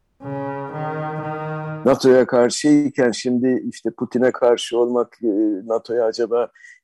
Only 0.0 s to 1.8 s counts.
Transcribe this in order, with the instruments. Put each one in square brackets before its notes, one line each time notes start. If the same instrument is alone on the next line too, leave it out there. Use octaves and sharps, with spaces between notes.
[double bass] C#3
D#3
D#3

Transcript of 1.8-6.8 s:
NATO'ya karşıyken şimdi işte Putin'e karşı olmak, e, NATO'ya acaba